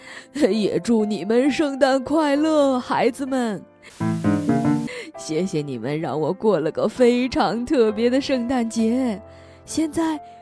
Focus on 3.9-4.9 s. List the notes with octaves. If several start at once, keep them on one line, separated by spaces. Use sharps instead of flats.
A2 E3
G#2 D4
C#3 A#3
D3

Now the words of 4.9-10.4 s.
谢谢你们让我过了个非常特别的圣诞节。现在。